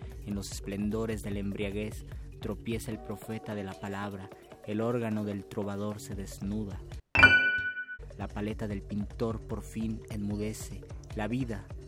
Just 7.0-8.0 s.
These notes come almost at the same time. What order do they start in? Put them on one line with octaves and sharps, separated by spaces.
E7 D7 F#6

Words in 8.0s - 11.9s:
la paleta del pintor por fin enmudece, la vida,